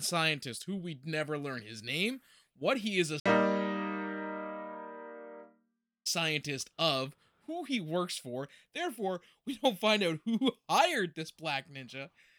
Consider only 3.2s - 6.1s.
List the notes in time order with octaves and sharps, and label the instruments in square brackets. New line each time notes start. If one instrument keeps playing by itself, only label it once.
[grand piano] G3 A#3 D#4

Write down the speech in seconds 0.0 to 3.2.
scientist who we'd never learn his name, what he is a